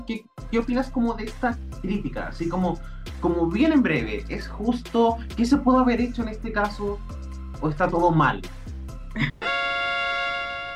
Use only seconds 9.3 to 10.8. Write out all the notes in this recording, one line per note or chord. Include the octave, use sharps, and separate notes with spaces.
C#5 F5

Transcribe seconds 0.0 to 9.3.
¿Qué, qué opinas como de esta crítica? Así como, como bien en breve, ¿es justo? ¿Qué se pudo haber hecho en este caso? ¿O está todo mal?